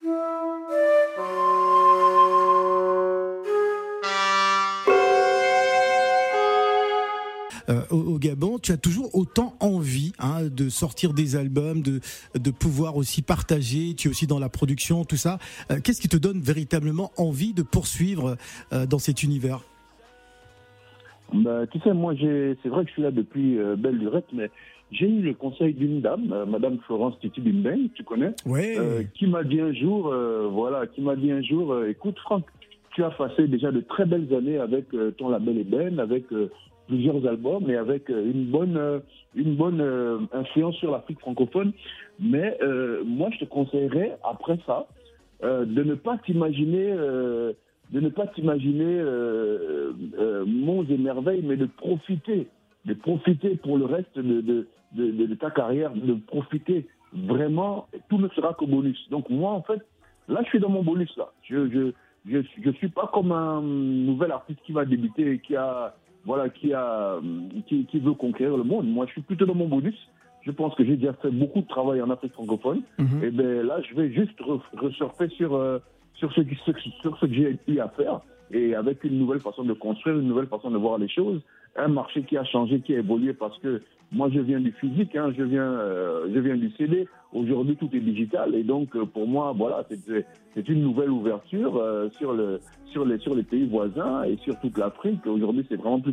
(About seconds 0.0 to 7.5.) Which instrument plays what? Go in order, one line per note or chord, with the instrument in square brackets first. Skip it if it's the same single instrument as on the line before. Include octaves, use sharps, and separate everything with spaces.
[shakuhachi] E4
D5
[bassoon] F#3 [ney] C6
[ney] G#4
[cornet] G3
[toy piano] G4 B4 [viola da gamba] C5 [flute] F#5
[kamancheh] G#4